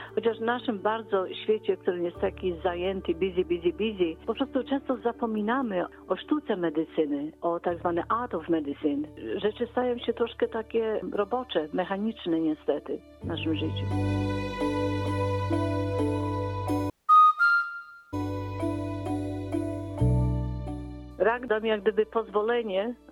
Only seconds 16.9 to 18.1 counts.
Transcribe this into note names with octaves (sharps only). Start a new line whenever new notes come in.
D#6
F6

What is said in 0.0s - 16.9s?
Chociaż w naszym bardzo świecie, który jest taki zajęty, busy, busy, busy, po prostu często zapominamy o sztuce medycyny, o tak zwane art of medicine. Rzeczy stają się troszkę takie robocze, mechaniczne niestety w naszym życiu.